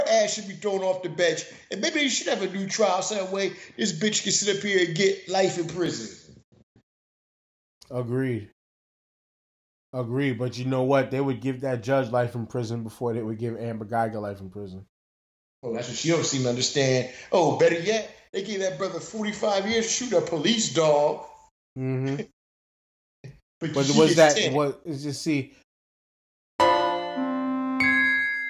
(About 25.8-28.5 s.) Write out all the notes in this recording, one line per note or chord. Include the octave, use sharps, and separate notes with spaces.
F3 D4 B5
C4
G#6 C7 C#7